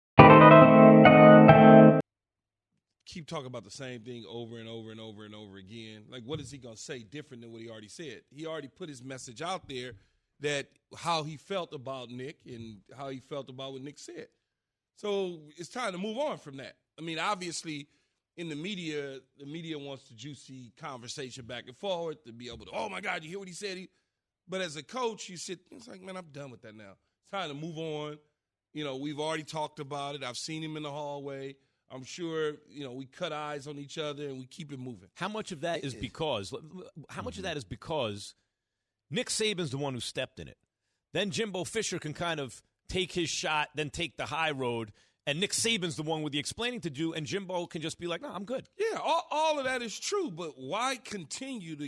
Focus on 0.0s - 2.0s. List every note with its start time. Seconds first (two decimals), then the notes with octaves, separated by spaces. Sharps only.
0.19 D#3 A3 C4 G4 B4
0.30 A4 C5
0.41 B4 D#5
0.51 C5 E5
0.62 D#3 A3 C4
1.05 D#3 A3 C4 D#5 F#5
1.48 D#3 A3 C4 E5 G5